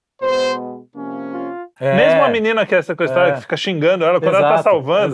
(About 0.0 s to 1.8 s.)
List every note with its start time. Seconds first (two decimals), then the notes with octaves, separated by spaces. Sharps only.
0.22 B2 G#3 B3 C5
0.94 C3 F3 A#3 C#4
1.29 F4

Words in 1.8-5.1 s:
É. Mesmo a menina que é sequestrada, É. que fica xingando ela quando ela tá Exato, salvando.